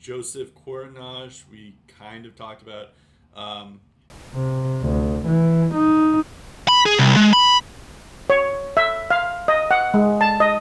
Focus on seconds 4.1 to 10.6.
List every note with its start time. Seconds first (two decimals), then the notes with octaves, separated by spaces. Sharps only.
4.34 C3
4.83 D2
5.27 E3
5.74 D#4
6.69 B5
6.86 G#4
6.99 C2
7.16 G#3
7.33 B5
8.30 C#5
8.77 E5
9.11 F5
9.48 D#5
9.71 F#5
9.94 G#3
10.21 A5
10.40 D#5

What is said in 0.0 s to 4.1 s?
Josef Korenar, we kind of talked about. Um,